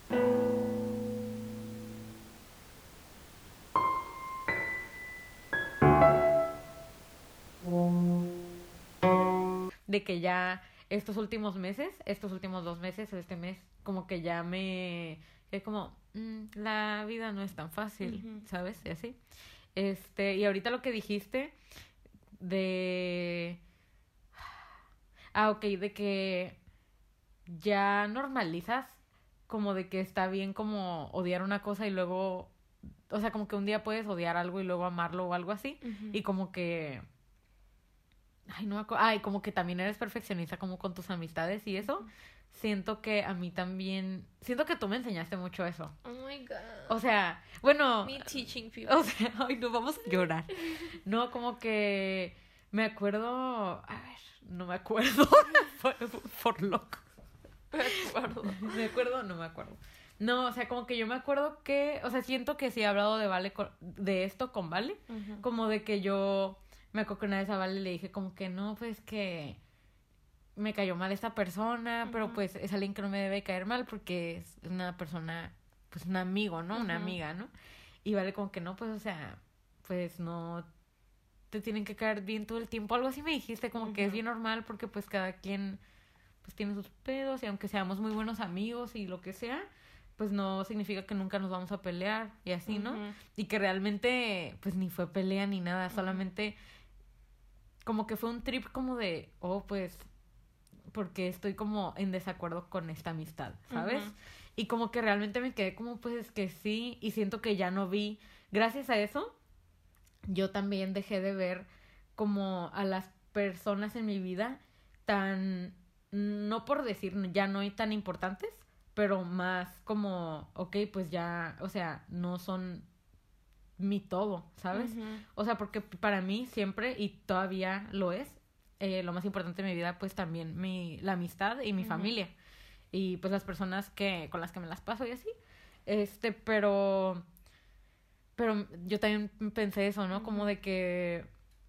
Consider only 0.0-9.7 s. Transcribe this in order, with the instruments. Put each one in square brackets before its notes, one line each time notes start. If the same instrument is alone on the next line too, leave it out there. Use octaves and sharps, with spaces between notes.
[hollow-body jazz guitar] A2 B3
[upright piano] C6
B6
G#6
D2
E5
[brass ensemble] F3
[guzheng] F#3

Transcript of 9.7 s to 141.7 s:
De que ya estos últimos meses, estos últimos dos meses, este mes, como que ya me... Es como, mm, la vida no es tan fácil. ¿sabes? Y así. Este, y ahorita lo que dijiste de... Ah, ok, de que ya normalizas como de que está bien como odiar una cosa y luego, o sea, como que un día puedes odiar algo y luego amarlo o algo así. Y como que... Ay, no me acuerdo. Ay, como que también eres perfeccionista como con tus amistades y eso. Siento que a mí también... Siento que tú me enseñaste mucho eso. Oh my god. O sea, bueno... Me teaching people. O sea, ay, no vamos a llorar. No, como que me acuerdo... A ver, no me acuerdo. por, por loco. Me acuerdo. ¿Me acuerdo? No me acuerdo. No, o sea, como que yo me acuerdo que, o sea, siento que sí he hablado de Vale, con- de esto con Vale, como de que yo, me acuerdo que una vez a Vale le dije como que no, pues que me cayó mal esta persona, pero pues es alguien que no me debe caer mal porque es una persona, pues un amigo, ¿no? Una amiga, ¿no? Y Vale como que no, pues, o sea, pues no te tienen que caer bien todo el tiempo, algo así me dijiste, como que es bien normal porque pues cada quien pues tiene sus pedos y aunque seamos muy buenos amigos y lo que sea, pues no significa que nunca nos vamos a pelear y así, ¿no? Y que realmente pues ni fue pelea ni nada, solamente como que fue un trip como de, oh, pues porque estoy como en desacuerdo con esta amistad, ¿sabes? Y como que realmente me quedé como pues que sí y siento que ya no vi, gracias a eso, yo también dejé de ver como a las personas en mi vida tan, no por decir ya no hay tan importantes, pero más como, ok, pues ya, o sea, no son mi todo, ¿sabes? O sea, porque para mí siempre, y todavía lo es, eh, lo más importante de mi vida, pues también mi, la amistad y mi familia. Y pues las personas que, con las que me las paso y así. Este, pero, pero yo también pensé eso, ¿no? Como de que,